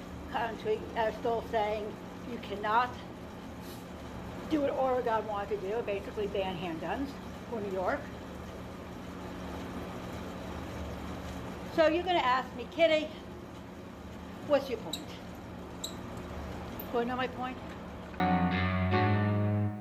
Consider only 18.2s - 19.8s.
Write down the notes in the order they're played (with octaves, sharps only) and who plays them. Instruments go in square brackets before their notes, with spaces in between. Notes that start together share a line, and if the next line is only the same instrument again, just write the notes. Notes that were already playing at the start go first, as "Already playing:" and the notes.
Already playing: [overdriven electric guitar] F2 [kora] F#3 D4 F#4
[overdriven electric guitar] F#2
[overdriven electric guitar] G#2 [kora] F#3 D4 F#4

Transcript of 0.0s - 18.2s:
country are still saying you cannot do what Oregon wanted to do, basically ban handguns, for New York. So you're going to ask me, Kitty, what's your point? Want to know my point?